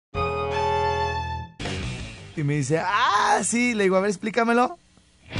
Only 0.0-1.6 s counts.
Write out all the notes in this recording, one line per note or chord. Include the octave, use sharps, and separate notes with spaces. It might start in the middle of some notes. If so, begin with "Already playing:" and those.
E1 C#3 D#6
A5